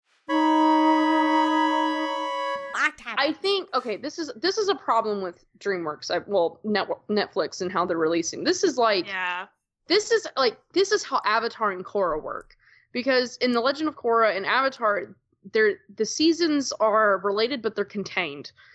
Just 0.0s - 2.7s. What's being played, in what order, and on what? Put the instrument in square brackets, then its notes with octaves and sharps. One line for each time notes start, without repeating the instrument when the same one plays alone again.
[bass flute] D#4 [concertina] C#5 B5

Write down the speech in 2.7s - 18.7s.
is, act happens. I think, okay, this is, this is a problem with DreamWorks. I, well, Netflix and how they're releasing. This is like, yeah. This is like, this is how Avatar and Korra work. Because in The Legend of Korra and Avatar, they're, the seasons are related, but they're contained.